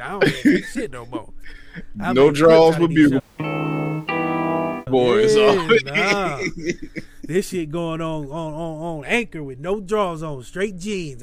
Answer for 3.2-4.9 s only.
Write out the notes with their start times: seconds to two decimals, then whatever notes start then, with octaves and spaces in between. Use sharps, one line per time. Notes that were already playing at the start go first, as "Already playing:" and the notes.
3.40 C#2 D#3 A4
4.09 G2 D#3 E3 B3 E4 G4